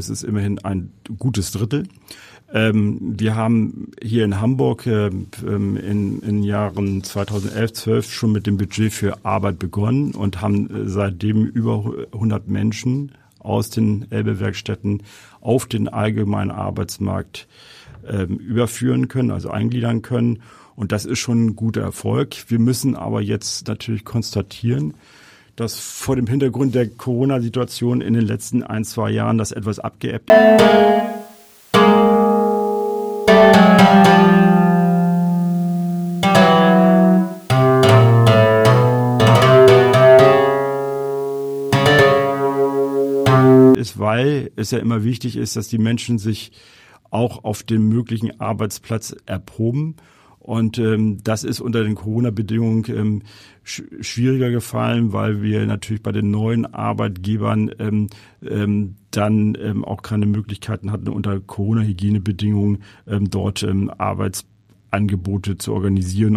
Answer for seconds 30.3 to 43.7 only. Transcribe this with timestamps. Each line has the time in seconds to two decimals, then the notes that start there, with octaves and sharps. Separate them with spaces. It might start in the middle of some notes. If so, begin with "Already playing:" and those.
Already playing: A3 B3
30.59 G#3 A#3
31.74 G#3 A#3
33.28 G3 A3
33.53 F#3 G#3
33.79 F3 G3
34.04 F3 G3
36.23 G3
36.35 E3 F#3
37.50 C3
37.83 A2
37.89 A#2
38.27 A2
38.65 B2
39.20 A2
39.27 A#2
39.35 B2
39.42 C3
39.68 B2
39.93 C3
40.19 C#3
41.72 C#3
41.86 D3
41.99 C#3
43.26 C3